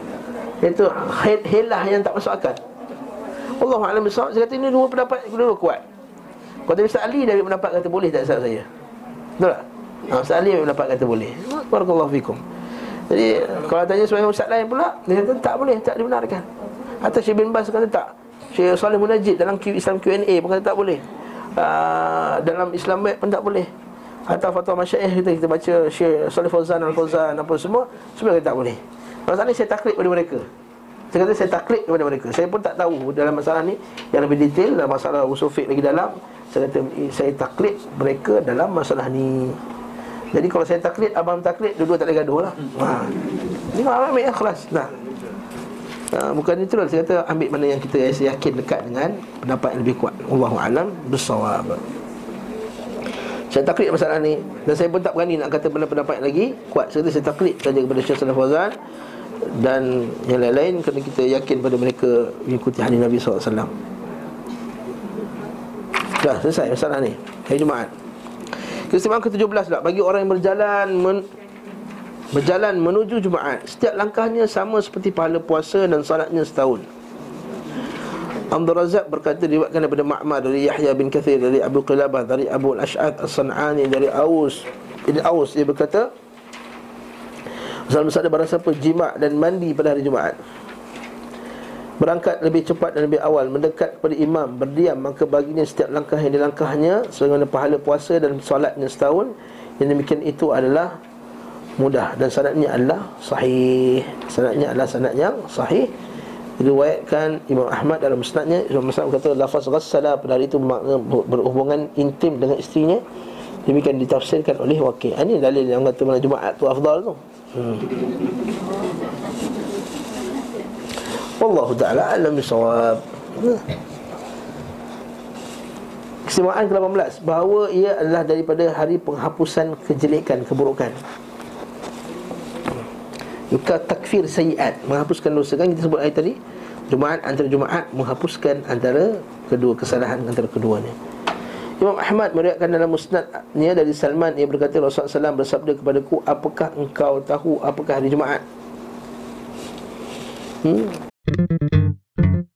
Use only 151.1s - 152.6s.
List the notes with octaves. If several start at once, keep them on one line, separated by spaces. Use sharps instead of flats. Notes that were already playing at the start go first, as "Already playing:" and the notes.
G2 D3 D#3
F3
E3
D3
G2 D3 D#3
F#2 D3 F3
F3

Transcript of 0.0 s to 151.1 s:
Itu he- helah yang tak masuk akal. Allah alam bisawab. Saya kata ini dua pendapat dua kuat. Tadi Ustaz Ali ambil pendapat kata boleh tak Ustaz saya? Betul tak? Ha, Ustaz Ali ambil pendapat kata boleh. Barakallahu fikum. Jadi kalau tanya sebagai ustaz lain pula Dia kata tak boleh, tak dibenarkan. Atau Syekh bin Bas kata tak. Syekh Salih Munajid dalam Islam Q&A pun kata tak boleh. Uh, Dalam Islam Web pun tak boleh. Atau fatwa masyaih kita, kita baca Syekh Salih Fauzan Al-Fauzan apa semua Semua kata tak boleh. Masalah ni saya taklid kepada mereka. Saya kata saya taklid kepada mereka. Saya pun tak tahu dalam masalah ni Yang lebih detail dalam masalah usul lagi dalam. Saya kata saya taklid mereka dalam masalah ni jadi kalau saya taklid, abang taklid, dua-dua tak boleh gaduh lah. Ha. Jadi kalau abang ambil ikhlas. Nah. Ha, bukan itu lah. Saya kata ambil mana yang kita rasa yakin dekat dengan Pendapat yang lebih kuat. Allahu'alam bersawab Saya taklid masalah ni. Dan saya pun tak berani nak kata pendapat yang lagi Kuat, saya kata saya taklid saja kepada Syekh Salaf Fawzan Dan yang lain-lain Kerana kita yakin pada mereka Mengikuti hadis Nabi SAW Dah selesai masalah ni. Hari Jumaat Kesimpulan ke-17 pula Bagi orang yang berjalan men, Berjalan menuju Jumaat Setiap langkahnya sama seperti pahala puasa Dan salatnya setahun. Abdul Razak berkata Diriwatkan daripada Ma'mar Dari Yahya bin Kathir Dari Abu Qilabah Dari Abu Al-Ash'ad As-San'ani Dari Aus Ibn Aus Dia berkata Rasulullah bersabda barang siapa jima' dan mandi pada hari Jumaat Berangkat lebih cepat dan lebih awal. Mendekat kepada imam Berdiam Maka baginya setiap langkah yang dilangkahnya Sebagaimana pahala puasa dan solatnya setahun. Yang demikian itu adalah Mudah. Dan sanatnya adalah sahih. Sanatnya adalah sanat yang sahih. Diriwayatkan Imam Ahmad dalam musnadnya. Imam Ahmad kata Lafaz ghassala. Pada hari itu berhubungan intim dengan isterinya Demikian ditafsirkan oleh wakil. Ini dalil yang kata mana Jumaat tu afdal tu. Hmm. Wallahu ta'ala alam bisawab Keistimewaan ke-18 Bahawa ia adalah daripada hari penghapusan kejelekan, keburukan. Yuka takfir sayiat Menghapuskan dosa. Kan kita sebut ayat tadi? Jumaat antara Jumaat menghapuskan antara kedua kesalahan antara keduanya. Imam Ahmad meriwayatkan dalam musnadnya dari Salman ia berkata Rasulullah SAW bersabda kepadaku apakah engkau tahu apakah hari Jumaat? Hmm?